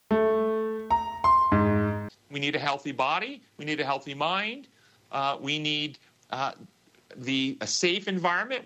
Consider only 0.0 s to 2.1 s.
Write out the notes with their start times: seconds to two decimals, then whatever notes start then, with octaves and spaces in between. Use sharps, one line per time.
0.11 A3
0.91 A#5
1.24 C6
1.52 G#2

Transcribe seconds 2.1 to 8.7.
We need a healthy body. We need a healthy mind. Uh, we need uh, the a safe environment.